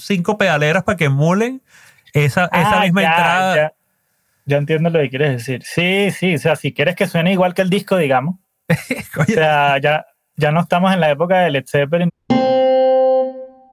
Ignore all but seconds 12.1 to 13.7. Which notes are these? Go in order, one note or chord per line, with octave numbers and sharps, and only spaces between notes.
C4